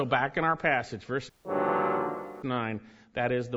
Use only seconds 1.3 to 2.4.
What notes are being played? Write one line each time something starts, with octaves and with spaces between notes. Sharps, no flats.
G2 A#2 D3 D#3 F3 F#3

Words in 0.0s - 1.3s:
back in our passage, verse